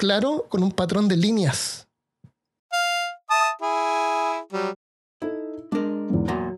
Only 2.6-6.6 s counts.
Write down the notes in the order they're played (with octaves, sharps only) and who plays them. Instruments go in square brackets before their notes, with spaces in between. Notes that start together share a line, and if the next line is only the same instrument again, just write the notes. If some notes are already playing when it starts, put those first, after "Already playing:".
[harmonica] F5
E5 A5 D#6
E4 G#4
F#3 G3
[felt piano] D#4 A4 [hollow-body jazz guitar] E4
[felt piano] G#3 [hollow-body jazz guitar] D4 A#4
[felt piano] E2 G#2
[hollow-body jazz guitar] E2 A#2 A#5 [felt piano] F#3